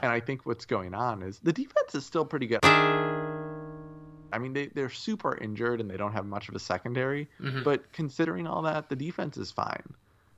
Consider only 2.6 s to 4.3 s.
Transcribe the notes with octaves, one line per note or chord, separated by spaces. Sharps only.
D#3 D4 G#4 E5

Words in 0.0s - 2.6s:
And I think what's going on is the defense is still pretty good.